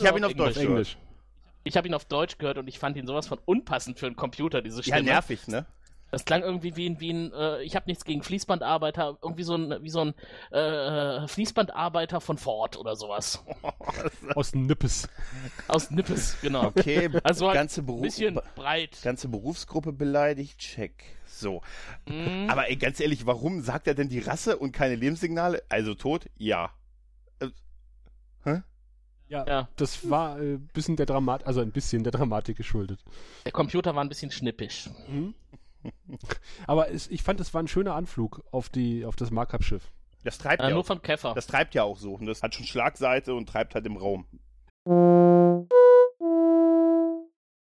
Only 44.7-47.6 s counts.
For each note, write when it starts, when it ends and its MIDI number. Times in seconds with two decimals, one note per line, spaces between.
44.89 45.58 53
45.72 46.03 71
46.23 47.22 64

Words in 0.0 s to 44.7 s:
Ich habe ihn auf Deutsch Englisch? gehört. Englisch. Ich habe ihn auf Deutsch gehört und ich fand ihn sowas von unpassend für einen Computer, diese Ja, Stimme. nervig, ne? Das klang irgendwie wie ein, wie ein äh, ich habe nichts gegen Fließbandarbeiter, irgendwie so ein, wie so ein äh, Fließbandarbeiter von Ford oder sowas. Aus Nippes. Aus Nippes, genau. Okay, Also halt ganze ein Beruf, bisschen breit. ganze Berufsgruppe beleidigt, check. So. Mhm. Aber ey, ganz ehrlich, warum sagt er denn die Rasse und keine Lebenssignale? Also tot? Ja. Äh, hä? Ja, Ja. das war äh, bisschen der Dramat, also ein bisschen der Dramatik geschuldet. Der Computer war ein bisschen schnippisch. Aber es, ich fand, es war ein schöner Anflug auf die, auf das Markup-Schiff. Das treibt Äh, ja nur auch. von Käfer. Das treibt ja auch so. Und das hat schon Schlagseite und treibt halt im Raum.